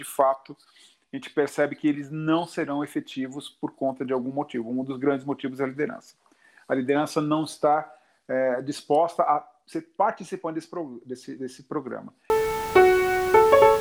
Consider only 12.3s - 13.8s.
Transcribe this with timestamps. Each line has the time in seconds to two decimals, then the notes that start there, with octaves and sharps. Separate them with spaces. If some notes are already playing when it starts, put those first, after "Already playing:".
Already playing: A4
12.75 F#4
13.34 A4
13.52 C#5
13.62 A4